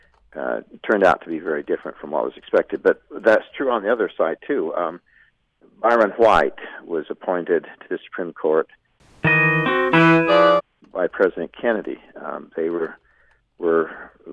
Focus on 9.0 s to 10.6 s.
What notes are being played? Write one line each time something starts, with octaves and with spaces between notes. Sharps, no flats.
D#3 E3 D#5
C4 F#4
E3 E4 B4
F3 G#4 D5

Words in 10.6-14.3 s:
by President Kennedy. Um, they were were